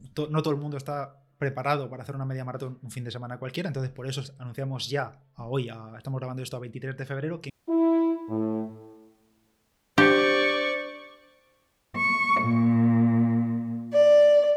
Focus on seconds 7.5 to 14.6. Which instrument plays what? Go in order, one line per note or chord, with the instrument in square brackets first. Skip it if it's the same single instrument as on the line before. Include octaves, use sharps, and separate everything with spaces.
[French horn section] E4
A2
[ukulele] D4 [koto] G4 [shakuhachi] C5 [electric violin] D5 C#6
[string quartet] C#6
A#2
D5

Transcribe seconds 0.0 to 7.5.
no todo el mundo está preparado para hacer una media maratón un fin de semana cualquiera, entonces por eso anunciamos ya hoy, estamos grabando esto a 23 de febrero, que